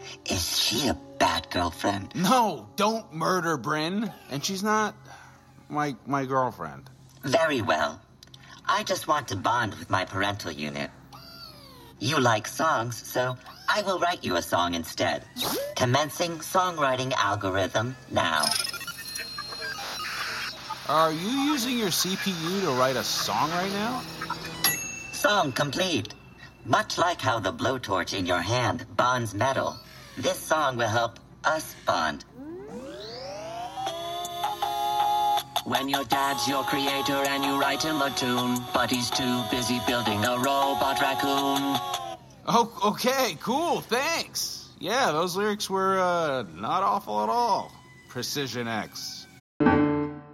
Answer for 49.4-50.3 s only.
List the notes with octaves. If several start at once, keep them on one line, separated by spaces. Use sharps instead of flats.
D3
F2
D3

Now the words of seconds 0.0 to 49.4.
Is she a bad girlfriend? No, don't murder Brynn. And she's not my my girlfriend. Very well. I just want to bond with my parental unit. You like songs, so I will write you a song instead. Commencing songwriting algorithm now. Are you using your CPU to write a song right now? Song complete. Much like how the blowtorch in your hand bonds metal, this song will help us bond. When your dad's your creator and you write him a tune, but he's too busy building a robot raccoon. Oh, okay, cool, thanks. Yeah, those lyrics were uh, not awful at all. Precision X.